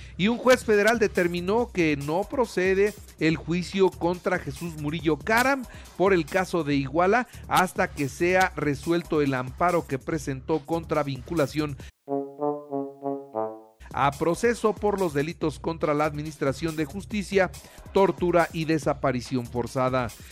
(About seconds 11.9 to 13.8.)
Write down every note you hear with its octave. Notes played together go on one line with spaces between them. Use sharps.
C#3
D3
C#3
C#3
A2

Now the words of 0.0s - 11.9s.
Y un juez federal determinó que no procede el juicio contra Jesús Murillo Caram por el caso de Iguala hasta que sea resuelto el amparo que presentó contra vinculación